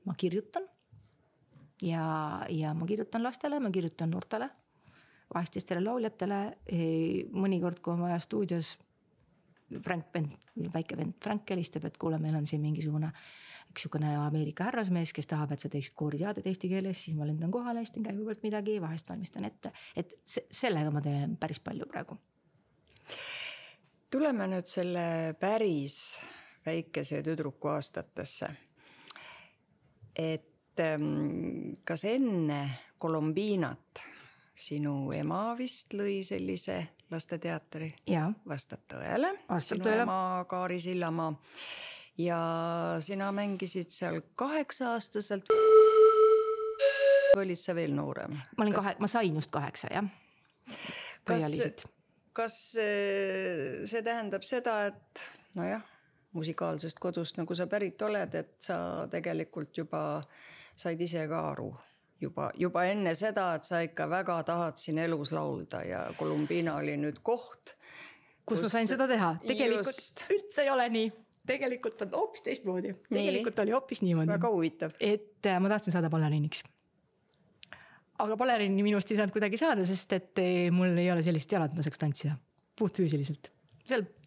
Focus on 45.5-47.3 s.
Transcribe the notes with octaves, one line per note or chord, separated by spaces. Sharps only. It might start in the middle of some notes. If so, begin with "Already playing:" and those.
Already playing: A4
C#5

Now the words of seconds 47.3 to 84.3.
või olid sa veel noorem? ma olin kahe, ma sain just kaheksa jah. kas, kas see tähendab seda, et nojah, musikaalsest kodust, nagu sa pärit oled, et sa tegelikult juba said ise ka aru juba, juba enne seda, et sa ikka väga tahad siin elus laulda ja Columbina oli nüüd koht. kus ma sain seda teha, tegelikult just... üldse ei ole nii tegelikult on hoopis teistmoodi, tegelikult oli hoopis niimoodi. väga huvitav. et äh, ma tahtsin saada baleriiniks. aga baleriini minust ei saanud kuidagi saada, sest et äh, mul ei ole sellist jalad, ma saaks tantsida, puhtfüüsiliselt. seal